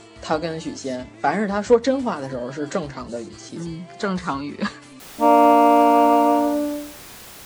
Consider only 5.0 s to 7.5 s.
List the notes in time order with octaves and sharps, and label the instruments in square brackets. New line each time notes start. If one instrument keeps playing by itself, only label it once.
[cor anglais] A#3 [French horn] D4